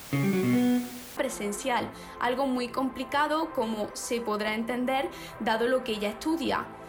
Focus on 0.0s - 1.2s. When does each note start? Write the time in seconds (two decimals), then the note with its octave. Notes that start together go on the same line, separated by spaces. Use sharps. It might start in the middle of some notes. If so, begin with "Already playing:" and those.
0.13 C#3
0.23 G3
0.33 F#3
0.43 B2
0.53 B3